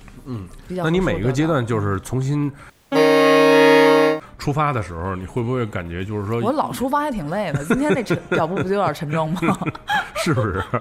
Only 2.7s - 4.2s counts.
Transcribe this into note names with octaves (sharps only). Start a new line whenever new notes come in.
D#3 C#4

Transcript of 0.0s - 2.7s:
嗯，比较。那你每个阶段。就是重新